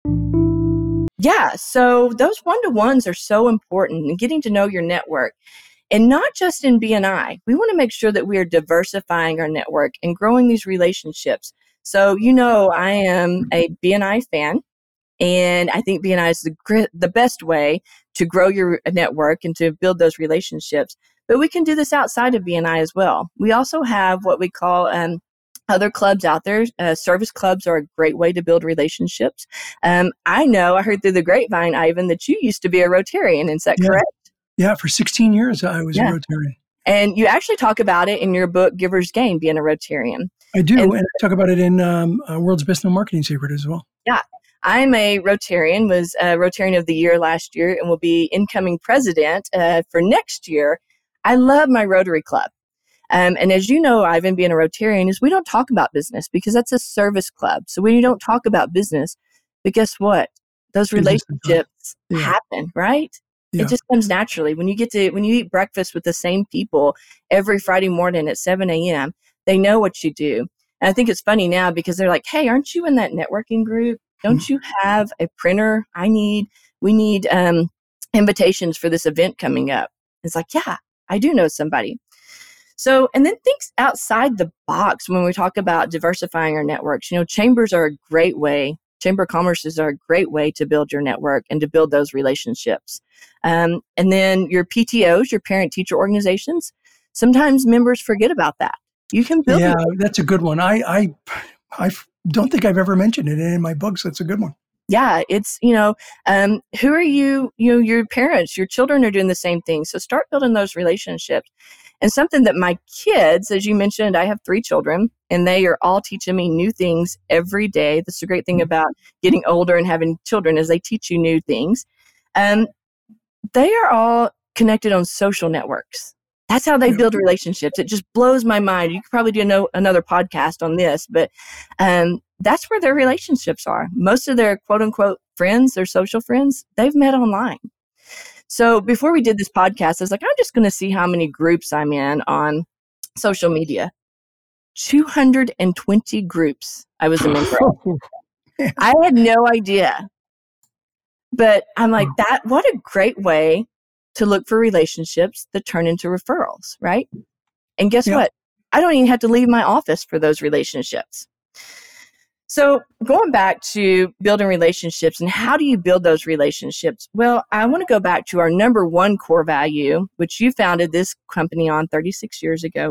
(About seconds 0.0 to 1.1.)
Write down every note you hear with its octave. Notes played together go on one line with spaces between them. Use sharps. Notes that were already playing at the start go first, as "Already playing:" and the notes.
B1 A2 E3 D4
E4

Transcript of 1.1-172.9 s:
Yeah, so those one to ones are so important and getting to know your network. And not just in BNI, we want to make sure that we are diversifying our network and growing these relationships. So, you know, I am a BNI fan, and I think BNI is the, the best way to grow your network and to build those relationships. But we can do this outside of BNI as well. We also have what we call um, other clubs out there. Uh, service clubs are a great way to build relationships. Um, I know I heard through the grapevine, Ivan, that you used to be a Rotarian. Is that yeah. correct? Yeah, for 16 years I was yeah. a Rotarian. And you actually talk about it in your book, Giver's Gain, being a Rotarian. I do, and, and I talk about it in um, uh, World's Best Known Marketing Secret as well. Yeah, I'm a Rotarian, was a Rotarian of the Year last year, and will be incoming president uh, for next year. I love my Rotary Club. Um, and as you know, Ivan, being a Rotarian, is we don't talk about business because that's a service club. So we don't talk about business. But guess what? Those relationships yeah. happen, right? Yeah. It just comes naturally. When you get to when you eat breakfast with the same people every Friday morning at 7 a.m., they know what you do. And I think it's funny now because they're like, hey, aren't you in that networking group? Don't mm-hmm. you have a printer? I need, we need um, invitations for this event coming up. It's like, yeah, I do know somebody. So, and then things outside the box when we talk about diversifying our networks. You know, chambers are a great way, chamber of commerces are a great way to build your network and to build those relationships. Um, and then your PTOs, your parent teacher organizations, sometimes members forget about that. You can build. Yeah, that's a good one. I, I, I don't think I've ever mentioned it in my books. That's a good one yeah, it's, you know, um, who are you, you know, your parents, your children are doing the same thing. So start building those relationships. And something that my kids, as you mentioned, I have three children and they are all teaching me new things every day. That's the great thing mm-hmm. about getting older and having children is they teach you new things. Um, they are all connected on social networks. That's how they build relationships. It just blows my mind. You could probably do no, another podcast on this, but um, that's where their relationships are. Most of their quote unquote friends, their social friends, they've met online. So before we did this podcast, I was like, I'm just going to see how many groups I'm in on social media. 220 groups I was a member of. I had no idea. But I'm like, that, what a great way to look for relationships that turn into referrals, right? And guess yeah. what? I don't even have to leave my office for those relationships. So, going back to building relationships and how do you build those relationships? Well, I want to go back to our number one core value, which you founded this company on 36 years ago,